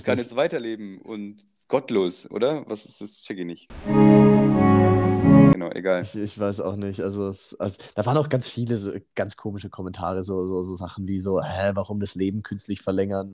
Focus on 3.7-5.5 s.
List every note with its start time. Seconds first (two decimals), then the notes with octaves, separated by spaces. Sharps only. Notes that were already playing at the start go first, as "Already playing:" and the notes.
3.86 C#3 G#3 D#4 G#4
4.53 G#2 F#3 C#4 F#4
5.19 E2 C#3 G#3 C#4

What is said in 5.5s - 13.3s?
genau, egal. Ich, ich weiß auch nicht. Also, es, also da waren auch ganz viele so, ganz komische Kommentare, so, so, so Sachen wie so, hä, warum das Leben künstlich verlängern?